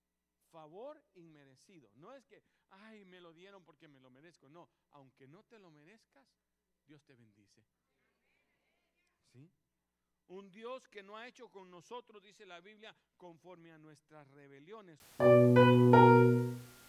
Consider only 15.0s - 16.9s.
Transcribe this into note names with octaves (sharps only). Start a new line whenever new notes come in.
B2 D5
B4
A#4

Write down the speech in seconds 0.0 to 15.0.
Favor inmerecido. No es que, ay, me lo dieron porque me lo merezco. No, aunque no te lo merezcas, Dios te bendice. ¿Sí? Un Dios que no ha hecho con nosotros, dice la Biblia, conforme a nuestras rebeliones,